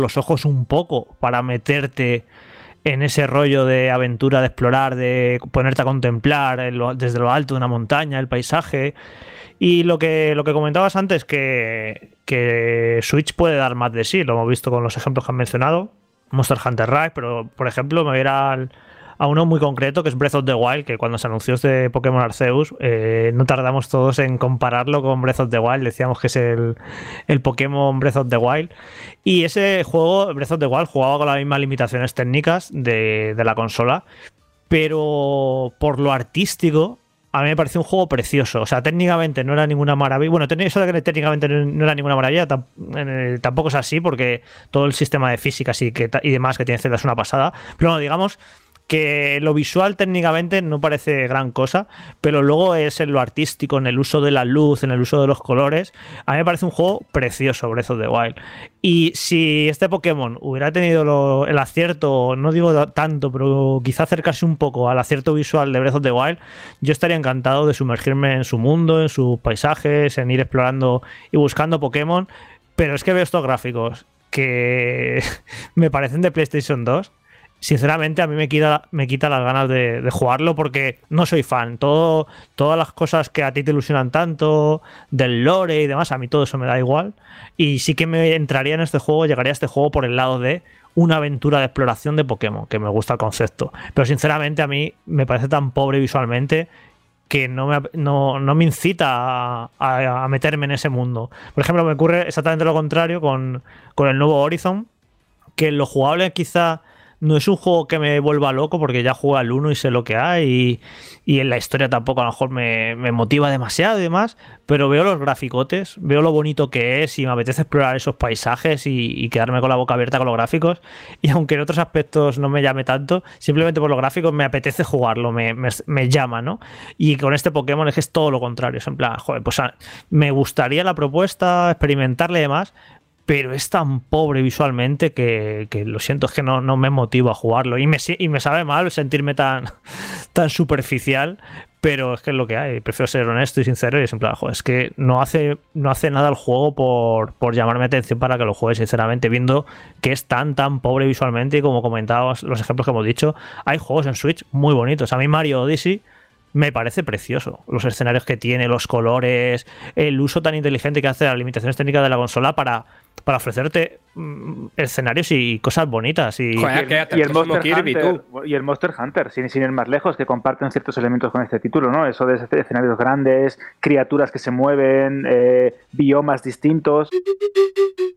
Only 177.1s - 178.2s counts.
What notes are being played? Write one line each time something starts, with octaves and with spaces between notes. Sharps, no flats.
F#4
G4
G#4
G4
G4
F#4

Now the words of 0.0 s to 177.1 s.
los ojos un poco para meterte en ese rollo de aventura, de explorar, de ponerte a contemplar desde lo alto de una montaña, el paisaje. Y lo que, lo que comentabas antes, que, que Switch puede dar más de sí, lo hemos visto con los ejemplos que han mencionado, Monster Hunter Rise, pero por ejemplo me voy a uno muy concreto que es Breath of the Wild, que cuando se anunció este Pokémon Arceus, eh, no tardamos todos en compararlo con Breath of the Wild, decíamos que es el, el, Pokémon Breath of the Wild. Y ese juego, Breath of the Wild, jugaba con las mismas limitaciones técnicas de, de la consola, pero por lo artístico a mí me pareció un juego precioso. O sea, técnicamente no era ninguna maravilla. Bueno, eso de que técnicamente no era ninguna maravilla tampoco es así, porque todo el sistema de físicas y, que, y demás que tiene Zelda es una pasada. Pero bueno, digamos que lo visual técnicamente no parece gran cosa, pero luego es en lo artístico, en el uso de la luz, en el uso de los colores. A mí me parece un juego precioso, Breath of the Wild. Y si este Pokémon hubiera tenido el acierto, no digo tanto, pero quizá acercarse un poco al acierto visual de Breath of the Wild, yo estaría encantado de sumergirme en su mundo, en sus paisajes, en ir explorando y buscando Pokémon. Pero es que veo estos gráficos que me parecen de PlayStation 2 sinceramente a mí me quita, me quita las ganas de, jugarlo porque no soy fan. Todo, todas las cosas que a ti te ilusionan tanto, del lore y demás, a mí todo eso me da igual. Y sí que me entraría en este juego, llegaría a este juego por el lado de una aventura de exploración de Pokémon, que me gusta el concepto. Pero sinceramente a mí me parece tan pobre visualmente que no me, no, me incita a, meterme en ese mundo. Por ejemplo, me ocurre exactamente lo contrario con, con el nuevo Horizon, que lo jugable quizá no es un juego que me vuelva loco porque ya juego al 1 y sé lo que hay y, en la historia tampoco a lo mejor me, motiva demasiado y demás, pero veo los graficotes, veo lo bonito que es y me apetece explorar esos paisajes y, quedarme con la boca abierta con los gráficos y aunque en otros aspectos no me llame tanto, simplemente por los gráficos me apetece jugarlo, me, me, llama, ¿no? Y con este Pokémon es que es todo lo contrario, es en plan, joder, pues me gustaría la propuesta, experimentarle y demás, pero es tan pobre visualmente que, lo siento, es que no, me motiva a jugarlo. Y me, y me sabe mal sentirme tan, tan superficial, pero es que es lo que hay. Prefiero ser honesto y sincero y es en plan, es que no hace, no hace nada el juego por, por llamarme atención para que lo juegue, sinceramente, viendo que es tan, tan pobre visualmente y como comentabas los ejemplos que hemos dicho, hay juegos en Switch muy bonitos. A mí Mario Odyssey me parece precioso. Los escenarios que tiene, los colores, el uso tan inteligente que hace las limitaciones técnicas de la consola para para ofrecerte mm, escenarios y cosas bonitas. Y, el, Monster Hunter, y el Monster Hunter, sin, sin ir más lejos, que comparten ciertos elementos con este título, ¿no? Eso de escenarios grandes, criaturas que se mueven, eh, biomas distintos.